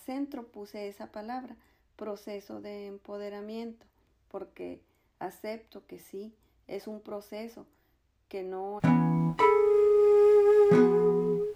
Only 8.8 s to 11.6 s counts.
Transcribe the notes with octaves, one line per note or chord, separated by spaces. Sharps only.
E3 B3 C#4
G#4 A4 B5
F3 B3 F#4